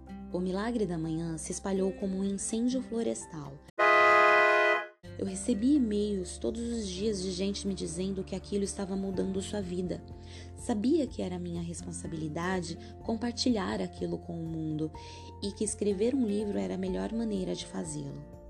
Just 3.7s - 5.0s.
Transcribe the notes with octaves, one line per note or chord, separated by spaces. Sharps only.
F4 G#4 B4 D#5 E5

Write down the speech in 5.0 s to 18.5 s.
Eu recebi e-mails todos os dias de gente me dizendo que aquilo estava mudando sua vida. Sabia que era minha responsabilidade compartilhar aquilo com o mundo e que escrever um livro era a melhor maneira de fazê-lo.